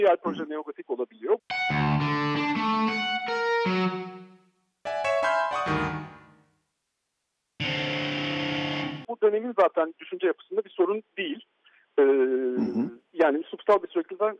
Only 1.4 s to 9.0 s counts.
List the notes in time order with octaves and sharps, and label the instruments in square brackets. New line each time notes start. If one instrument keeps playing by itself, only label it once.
[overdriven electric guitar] F#5
D2
D3
D4
A3
F#5
A#4
F#3
[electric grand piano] D5 E5 F#5 G#5
C#5 E5 C#6 E7
E5 G#5 B5 C6 F6 G6
D5 F#5 C#6 D#6
D2 G2 D#3
[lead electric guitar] D3 C4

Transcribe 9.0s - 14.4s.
Bu dönemin zaten düşünce yapısında bir sorun değil. Ee, hı. Yani üslupsal bir süreklilikten,